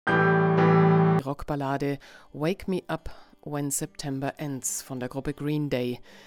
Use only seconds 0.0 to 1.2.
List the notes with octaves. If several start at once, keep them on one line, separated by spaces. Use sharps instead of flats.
A2 E3 G3 G6
A2 E3 G3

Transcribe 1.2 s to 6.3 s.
Rockballade Wake Me Up When September Ends von der Gruppe Green Day.